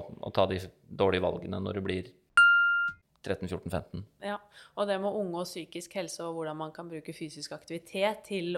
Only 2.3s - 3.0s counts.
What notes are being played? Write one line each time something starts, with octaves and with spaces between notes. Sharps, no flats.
F6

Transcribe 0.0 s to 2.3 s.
å ta de dårlige valgene når du blir